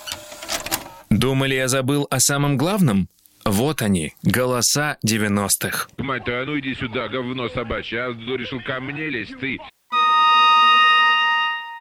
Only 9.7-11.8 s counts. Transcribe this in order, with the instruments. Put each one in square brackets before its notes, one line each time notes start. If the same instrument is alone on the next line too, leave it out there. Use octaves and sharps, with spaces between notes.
[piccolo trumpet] A#5 [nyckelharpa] D#6